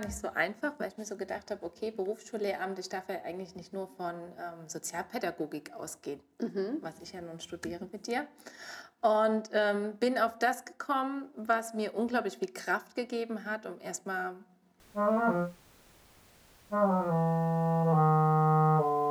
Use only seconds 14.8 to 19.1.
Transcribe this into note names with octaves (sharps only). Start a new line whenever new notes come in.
G#3
A3
A#3
F3
G#3
G3
F#3
F3
E3
E3
D#3
D3